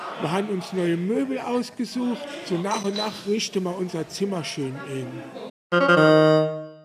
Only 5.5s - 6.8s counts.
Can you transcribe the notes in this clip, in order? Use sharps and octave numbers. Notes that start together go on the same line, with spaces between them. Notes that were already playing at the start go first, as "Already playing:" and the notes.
F3
C#4
F3
D#3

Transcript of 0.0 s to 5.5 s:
Wir haben uns neue Möbel ausgesucht. So nach und nach richten wir unser Zimmer schön in.